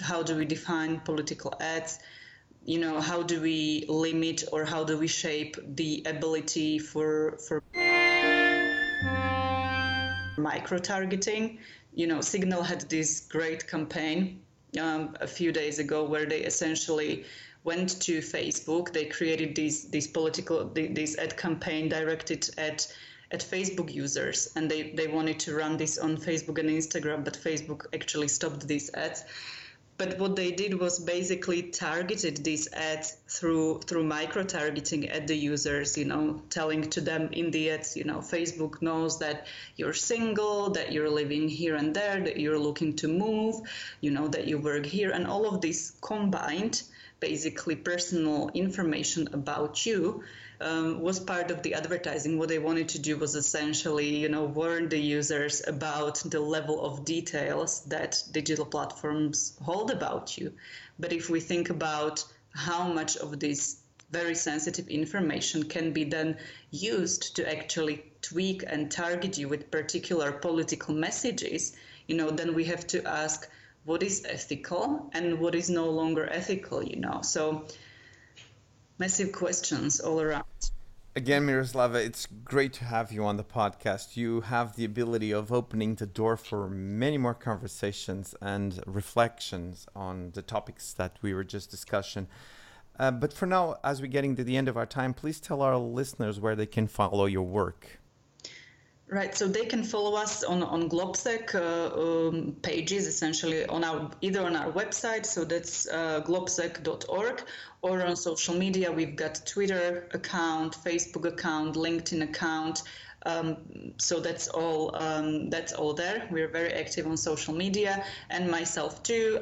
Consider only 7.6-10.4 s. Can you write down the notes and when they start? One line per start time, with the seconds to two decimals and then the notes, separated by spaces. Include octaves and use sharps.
7.76 D#3 F4 C7
8.23 D4 A#4 E5 A6
9.02 F#2 C4
9.67 G6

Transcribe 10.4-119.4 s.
micro targeting? You know, Signal had this great campaign um, a few days ago where they essentially went to Facebook. They created these these political this ad campaign directed at at Facebook users, and they they wanted to run this on Facebook and Instagram, but Facebook actually stopped these ads. But what they did was basically targeted these ads through through micro targeting at the users, you know, telling to them in the ads, you know, Facebook knows that you're single, that you're living here and there, that you're looking to move, you know, that you work here, and all of this combined basically personal information about you um, was part of the advertising. What they wanted to do was essentially, you know, warn the users about the level of details that digital platforms hold about you. But if we think about how much of this very sensitive information can be then used to actually tweak and target you with particular political messages, you know, then we have to ask what is ethical and what is no longer ethical, you know. So massive questions all around. Again, Miroslava, it's great to have you on the podcast. You have the ability of opening the door for many more conversations and reflections on the topics that we were just discussing. Uh, but for now, as we're getting to the end of our time, please tell our listeners where they can follow your work. Right, so they can follow us on on GLOBSEC uh, um, pages, essentially on our either on our website, so that's uh, globsec.org, or on social media. We've got Twitter account, Facebook account, LinkedIn account, Um, so that's all. Um, that's all there. We're very active on social media, and myself too.